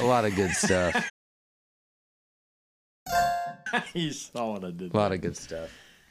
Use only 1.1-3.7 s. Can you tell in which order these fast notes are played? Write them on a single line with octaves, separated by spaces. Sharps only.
F#5 F5 C5 A5 C#5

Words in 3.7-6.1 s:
but you saw what I did. a lot of good stuff.